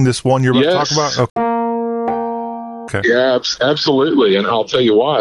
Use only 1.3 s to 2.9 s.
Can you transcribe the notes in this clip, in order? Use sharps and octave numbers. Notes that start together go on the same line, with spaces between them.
A#3
G5